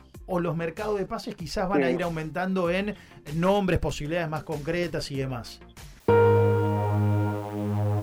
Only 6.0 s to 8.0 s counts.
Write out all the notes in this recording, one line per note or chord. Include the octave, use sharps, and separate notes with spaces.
G#2 A#4